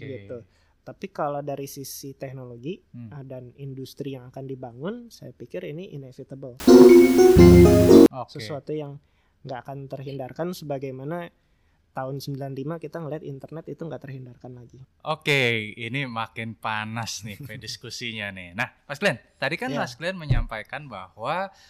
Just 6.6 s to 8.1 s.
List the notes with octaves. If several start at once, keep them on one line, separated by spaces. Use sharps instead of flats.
B3 C4 F4 F#4 A#4
F4 C#7
F#4
D#2 G#2 F3 C4 F4 C7
G#2 F4 G#4 D#5 D#6
A#3 C#4 E4 F#4 A#4